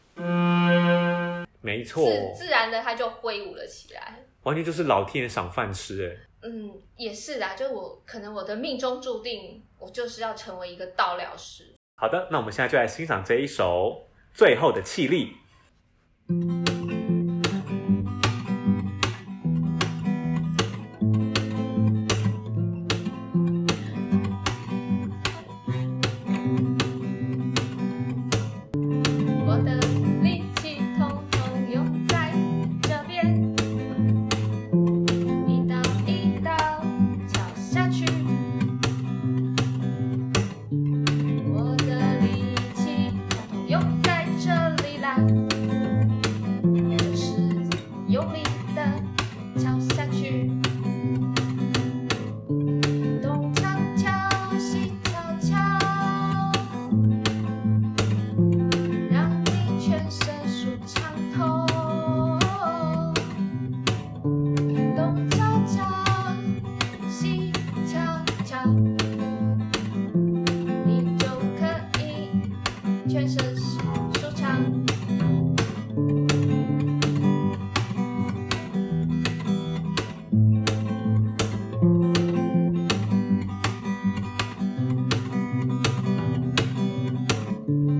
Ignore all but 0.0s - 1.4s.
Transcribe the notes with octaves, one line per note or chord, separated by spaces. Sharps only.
F3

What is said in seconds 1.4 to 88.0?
没错，自自然的它就挥舞了起来，完全就是老天爷赏饭吃哎。嗯，也是啦，就我可能我的命中注定，我就是要成为一个刀疗师。好的，那我们现在就来欣赏这一首。最后的气力。